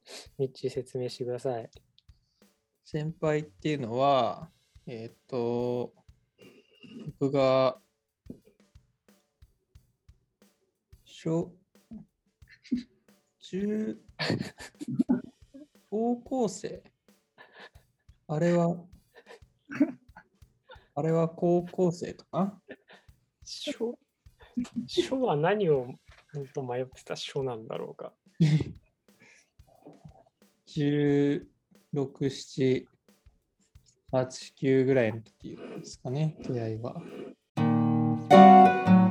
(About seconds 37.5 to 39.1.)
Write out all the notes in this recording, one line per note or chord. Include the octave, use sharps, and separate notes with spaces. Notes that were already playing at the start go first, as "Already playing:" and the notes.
A#2 D#3
G3 C4 F#4 D5 F5 F#5
B4
A2 F#3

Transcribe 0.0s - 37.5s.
ミッチー説明してください。先輩っていうのは、えーっと、僕が、小、中、高校生？あれは、あれは高校生か？な書書は何を本当迷ってた？書なんだろうか。16、7、8、9ぐらいの時ですかね、出会いは。